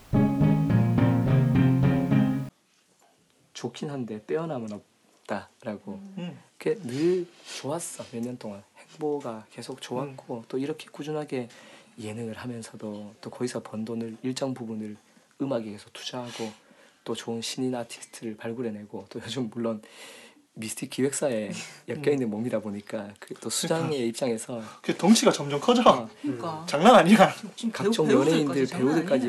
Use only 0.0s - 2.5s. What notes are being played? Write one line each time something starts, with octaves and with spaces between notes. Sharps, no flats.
C#3 G#3 C#4
D#3 G#3 C#4
A#2 F3 G#3
A#2 F3 C4
C3 D#3 A#3
C3 F3 C4
C#3 F3 C4
C#3 G#3 C4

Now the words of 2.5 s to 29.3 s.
좋긴 한데 빼어남은 없다라고. 음. 그게 늘 좋았어 몇 년 동안 행보가 계속 좋았고 또 이렇게 꾸준하게 예능을 하면서도 또 거기서 번 돈을 일정 부분을 음악에 계속 투자하고 또 좋은 신인 아티스트를 발굴해내고 또 요즘 물론 미스틱 기획사에 엮여 있는 몸이다 보니까 그 또 수장의 입장에서 그 덩치가 점점 커져. 어, 그러니까 장난 아니야. 각종 배우- 연예인들 배우들까지.